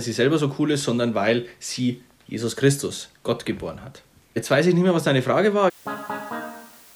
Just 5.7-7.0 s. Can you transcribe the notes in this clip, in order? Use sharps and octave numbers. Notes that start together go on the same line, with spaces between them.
G#3 C#4
G#3 C#4
A#3 D#4